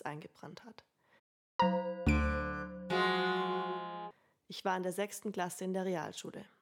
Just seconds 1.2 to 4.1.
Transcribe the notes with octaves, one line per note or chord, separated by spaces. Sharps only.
F#3 C5 A#5
D2 D3 D7
F3 G#3 F#4